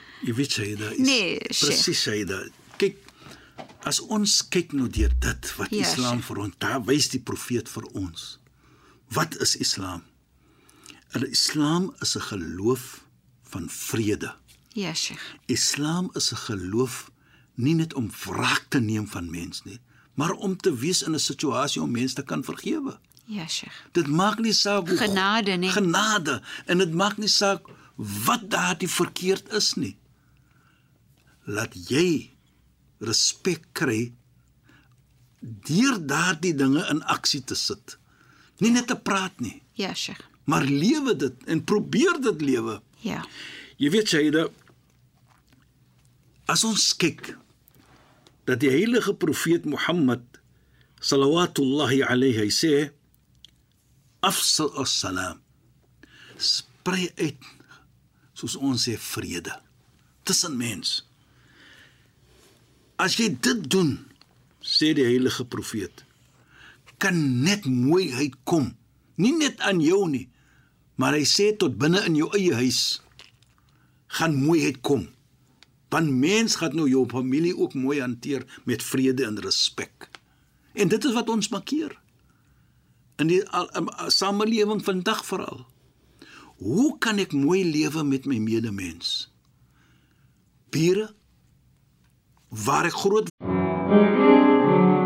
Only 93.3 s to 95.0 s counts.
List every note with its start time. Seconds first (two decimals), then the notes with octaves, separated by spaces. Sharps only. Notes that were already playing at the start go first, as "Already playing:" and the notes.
93.41 F#2 E3
93.87 G3 G#3 D#4
94.17 C4 D4 G#4
94.63 D3 F#3